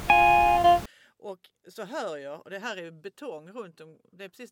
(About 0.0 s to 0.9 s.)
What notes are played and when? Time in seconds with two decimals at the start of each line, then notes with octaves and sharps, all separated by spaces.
0.09 F4 G#5
0.64 F4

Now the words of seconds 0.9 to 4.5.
Och så hör jag, och det här är ju betong runt om, det är precis